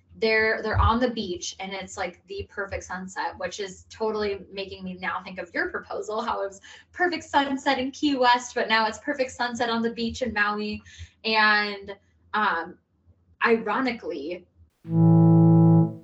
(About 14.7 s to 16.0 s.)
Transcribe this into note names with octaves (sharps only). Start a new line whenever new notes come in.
A2 E3